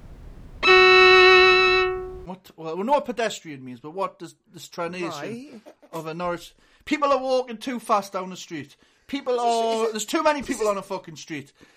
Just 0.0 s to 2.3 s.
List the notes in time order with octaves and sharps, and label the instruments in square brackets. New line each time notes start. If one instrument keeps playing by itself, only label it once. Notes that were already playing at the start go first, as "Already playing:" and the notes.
[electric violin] F#4 E6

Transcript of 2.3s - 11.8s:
What? Well, we know what pedestrian means, but what does the stranation Right. of a Norwich? People are walking too fast down the street. People are. There's too many people on a fucking street.